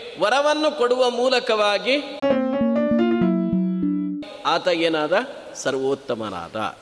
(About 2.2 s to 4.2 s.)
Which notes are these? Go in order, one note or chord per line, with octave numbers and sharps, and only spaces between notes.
C#4
A#3 C4
C#4
A#3
D4
A#3
F4
F4
F#3 E4
F#3
D4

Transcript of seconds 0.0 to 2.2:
ವರವನ್ನು ಕೊಡುವ ಮೂಲಕವಾಗಿ